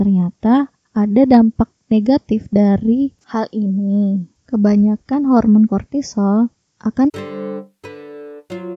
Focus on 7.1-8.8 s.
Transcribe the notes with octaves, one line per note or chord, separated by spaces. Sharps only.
D3 G3 C5
D3 B4
F#3 F4